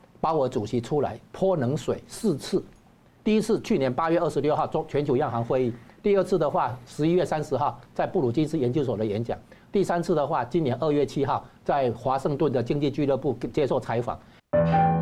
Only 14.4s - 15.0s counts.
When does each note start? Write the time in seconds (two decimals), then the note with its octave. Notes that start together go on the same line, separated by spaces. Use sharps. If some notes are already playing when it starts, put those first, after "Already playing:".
14.53 E2 D5
14.72 G5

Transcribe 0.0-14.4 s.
鲍尔主席出来泼冷水四次。第一次去年八月二十六号中全球央行会议，第二次的话十一月三十号在布鲁金斯研究所的演讲，第三次的话今年二月七号在华盛顿的经济俱乐部接受采访，